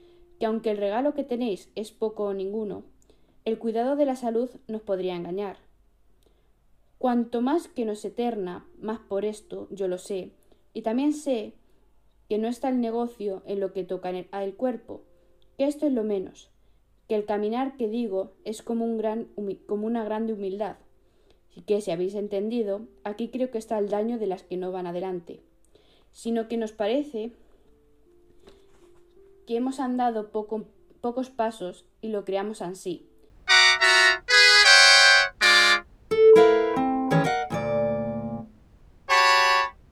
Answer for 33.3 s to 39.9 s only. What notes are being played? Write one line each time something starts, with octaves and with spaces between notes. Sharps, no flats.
F#4 E5 F#5 A#5 D6
F4 F#4 E5 A#5
G#4 B4
C5 C#5 E5 F#5 G5
G#3 F4 D5 D6
A4
E4 A#4 B4 E5 F5
C4
D#3 E3 G#3 C#4 B4 C#5
A#4 D#5 F5 F#5
D2 A#2 D5
F#4 G4 C#5 A5 B5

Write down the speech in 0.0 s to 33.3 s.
Que aunque el regalo que tenéis es poco o ninguno, el cuidado de la salud nos podría engañar. Cuanto más que nos eterna, más por esto, yo lo sé, y también sé que no está el negocio en lo que toca al cuerpo, que esto es lo menos, que el caminar que digo es como, un gran, como una grande humildad. Y que, si habéis entendido, aquí creo que está el daño de las que no van adelante, sino que nos parece que hemos andado pocos pasos y lo creamos así.